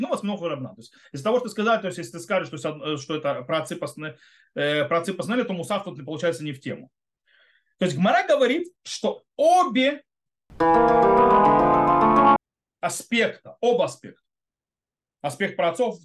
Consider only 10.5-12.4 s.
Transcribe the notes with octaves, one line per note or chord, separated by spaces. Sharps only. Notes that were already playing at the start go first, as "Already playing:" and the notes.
E3
A#3
E3
G3
B3
G#3
D3
F3
A4
F4
A3
C#4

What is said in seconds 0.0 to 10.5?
вас много равна. То есть из того, что сказать, то есть если ты скажешь, что, что это про отцы э, про отцы постановили, то мусав тут получается не в тему. То есть Гмара говорит, что обе